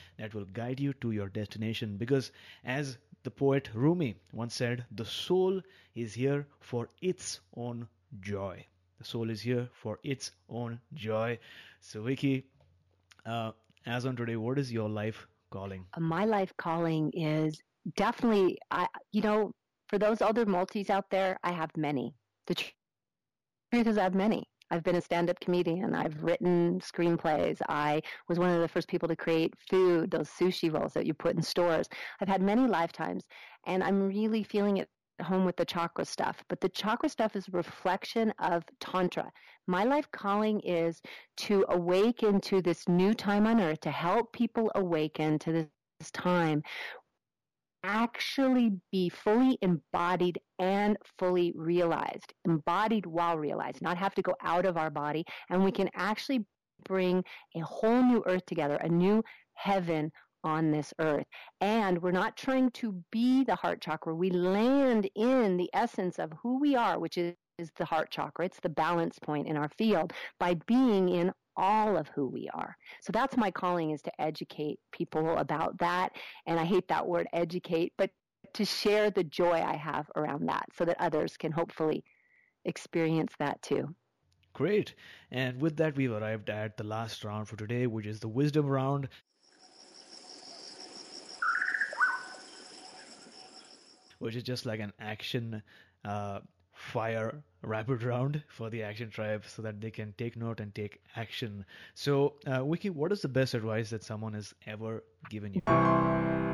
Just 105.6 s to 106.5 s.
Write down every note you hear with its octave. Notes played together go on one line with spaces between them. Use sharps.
C2 C3 E3 G3 C#6
C6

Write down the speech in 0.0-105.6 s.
that will guide you to your destination because, as the poet Rumi once said, the soul is here for its own joy. The soul is here for its own joy. So, Vicki, uh, as on today, what is your life calling? Uh, my life calling is definitely, I, you know, for those other multis out there, I have many. The truth is, I have many. I've been a stand up comedian. I've written screenplays. I was one of the first people to create food, those sushi rolls that you put in stores. I've had many lifetimes, and I'm really feeling it home with the chakra stuff. But the chakra stuff is a reflection of Tantra. My life calling is to awaken to this new time on earth, to help people awaken to this time actually be fully embodied and fully realized, embodied while realized, not have to go out of our body. And we can actually bring a whole new earth together, a new heaven on this earth. And we're not trying to be the heart chakra. We land in the essence of who we are, which is, is the heart chakra. It's the balance point in our field by being in all of who we are. So that's my calling is to educate people about that. And I hate that word educate, but to share the joy I have around that so that others can hopefully experience that too. Great. And with that, we've arrived at the last round for today, which is the wisdom round. Which is just like an action uh, fire rapid round for the action tribe so that they can take note and take action. So, uh, Vicki, what is the best advice that someone has ever given you?